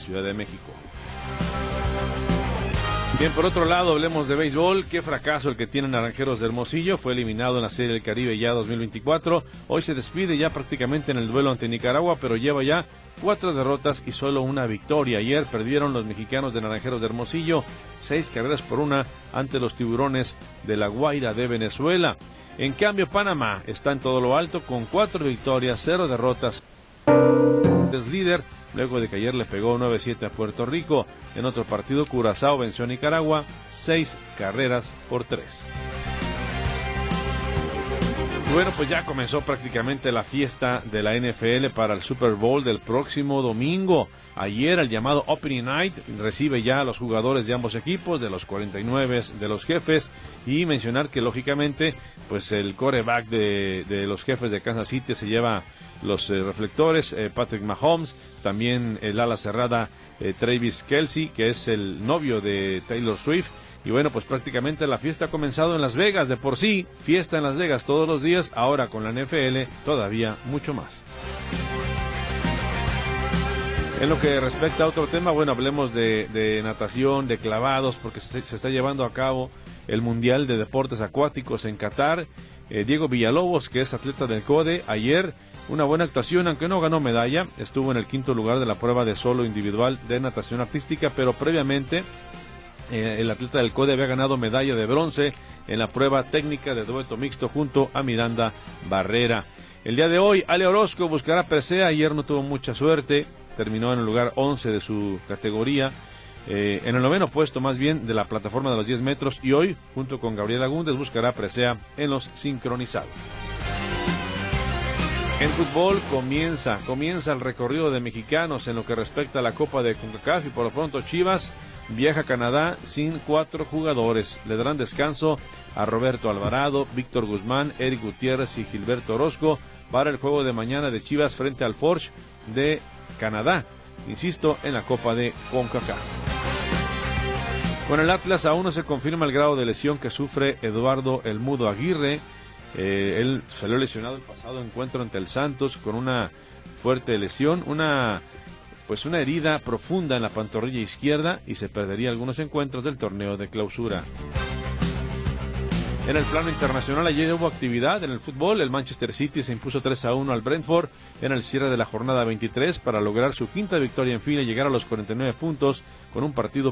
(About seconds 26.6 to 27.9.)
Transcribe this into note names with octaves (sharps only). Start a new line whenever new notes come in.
C3 D4 A#4 B4
F#2 C3 F3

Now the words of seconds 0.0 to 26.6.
Ciudad de México. Bien, por otro lado, hablemos de béisbol. Qué fracaso el que tiene Naranjeros de Hermosillo. Fue eliminado en la Serie del Caribe ya 2024. Hoy se despide ya prácticamente en el duelo ante Nicaragua, pero lleva ya cuatro derrotas y solo una victoria. Ayer perdieron los mexicanos de Naranjeros de Hermosillo seis carreras por una ante los tiburones de la Guaira de Venezuela. En cambio, Panamá está en todo lo alto con cuatro victorias, cero derrotas,